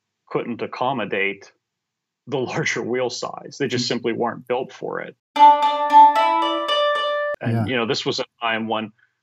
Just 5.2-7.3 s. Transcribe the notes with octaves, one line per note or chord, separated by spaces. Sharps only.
D4
D4
D4
E4
D5
D5
D5